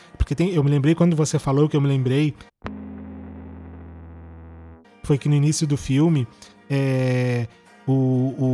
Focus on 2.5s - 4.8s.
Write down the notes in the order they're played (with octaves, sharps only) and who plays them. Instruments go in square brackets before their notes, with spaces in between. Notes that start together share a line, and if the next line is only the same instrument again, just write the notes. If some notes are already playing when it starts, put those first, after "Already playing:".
[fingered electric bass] E2 G2 G#3 C4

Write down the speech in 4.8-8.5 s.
foi que no início do filme é, o,